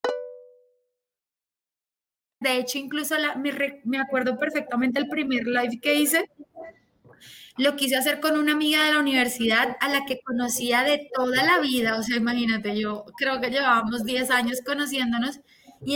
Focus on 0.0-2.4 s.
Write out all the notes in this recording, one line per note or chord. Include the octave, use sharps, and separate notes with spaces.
B4 D5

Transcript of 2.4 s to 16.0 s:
de hecho incluso la, me, me acuerdo perfectamente el primer live que hice, lo quise hacer con una amiga de la universidad a la que conocía de toda la vida. O sea, imagínate, yo creo que llevábamos 10 años conociéndonos y